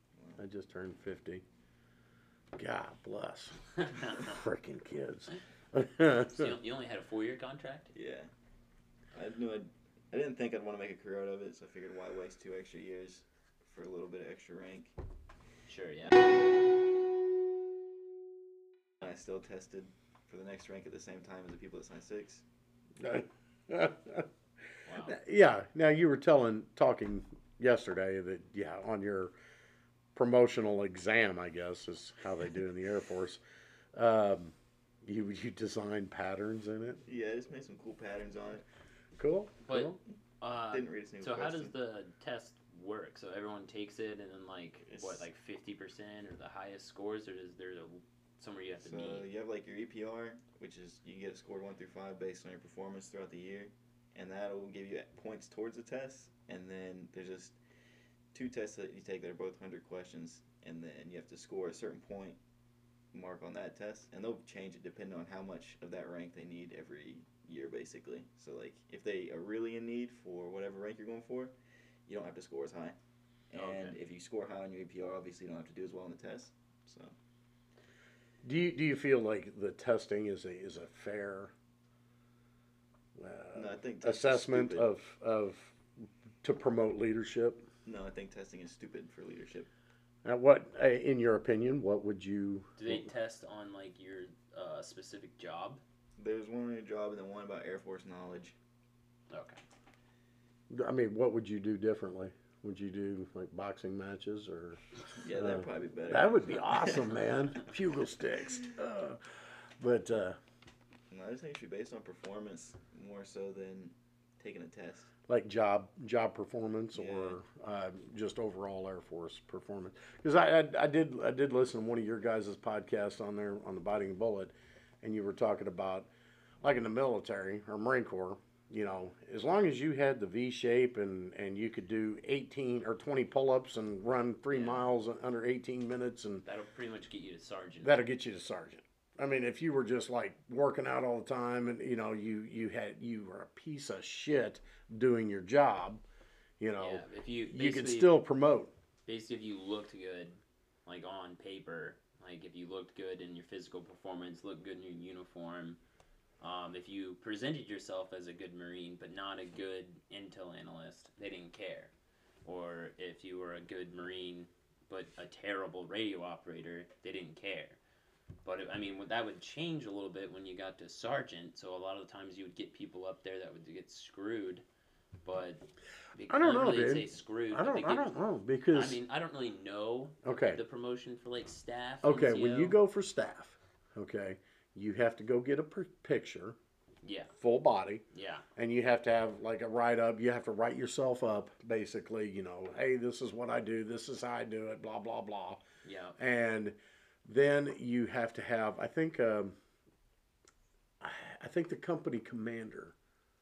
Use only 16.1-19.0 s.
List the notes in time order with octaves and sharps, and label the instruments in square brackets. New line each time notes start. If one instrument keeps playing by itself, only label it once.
[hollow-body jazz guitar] F#4 B4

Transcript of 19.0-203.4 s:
And. I still tested for the next rank at the same time as the people that signed six. Wow. yeah. Now you were telling, talking yesterday that yeah, on your promotional exam, I guess is how they do in the Air Force. Um, you you design patterns in it. Yeah, I just made some cool patterns on it. Cool. But cool. uh, Didn't read a single so how does the test work? So everyone takes it, and then like It's- what, like fifty percent or the highest scores, or is there a, somewhere you have to So meet? you have like your EPR, which is you get it scored one through five based on your performance throughout the year, and that will give you points towards the test. And then there's just two tests that you take that are both hundred questions, and then you have to score a certain point mark on that test, and they'll change it depending on how much of that rank they need every year, basically. So like if they are really in need for whatever rank you're going for, you don't have to score as high. And Okay. if you score high on your EPR, obviously you don't have to do as well on the test. So. Do you do you feel like the testing is a is a fair uh, No, I think assessment of of to promote leadership? No, I think testing is stupid for leadership. Now, what, uh, in your opinion, what would you? Do they test on like your uh, specific job? There's one on your job and then one about Air Force knowledge. Okay. I mean, what would you do differently? Would you do like boxing matches or? Yeah, that'd Uh, probably be better. That would be awesome, man. Pugil sticks. Uh, but uh, No, I just think it should be based on performance more so than taking a test. like job job performance or uh, just overall Air Force performance. Because I, I I did I did listen to one of your guys' podcasts on there on the Biting Bullet, and you were talking about like in the military or Marine Corps. You know, as long as you had the V shape and and you could do 18 or 20 pull ups and run three Yeah. miles under 18 minutes and That'll pretty much get you to sergeant. that'll get you to sergeant. I mean, if you were just like working out all the time and you know you you had you were a piece of shit doing your job, you know, yeah, if you you could still promote. basically if you looked good like on paper like if you looked good in your physical performance looked good in your uniform um, if you presented yourself as a good marine but not a good intel analyst they didn't care or if you were a good marine but a terrible radio operator they didn't care but it, i mean that would change a little bit when you got to sergeant so a lot of the times you would get people up there that would get screwed but I don't know, really dude. say screwed I don't I don't know because I mean, I don't really know Okay. the promotion for like staff. okay when you go for staff, okay, you have to go get a picture, yeah, full body, yeah, and you have to have like a write up. You have to write yourself up, basically. You know, hey, this is what I do. This is how I do it. Blah blah blah. yeah, and then you have to have i think um, i think the company commander